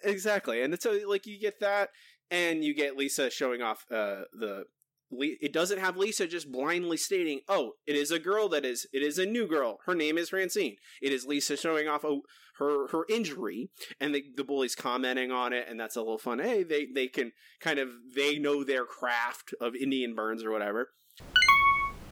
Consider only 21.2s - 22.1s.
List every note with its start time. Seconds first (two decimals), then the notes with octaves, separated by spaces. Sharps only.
21.36 F#6
21.42 C7
21.48 C#6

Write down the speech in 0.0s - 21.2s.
exactly and so like you get that and you get lisa showing off uh the it doesn't have lisa just blindly stating oh it is a girl that is it is a new girl. Her name is francine. It is lisa showing off oh, her her injury and the, the commenting on it and that's a little fun. Hey they they can kind of they know their craft of indian burns or whatever.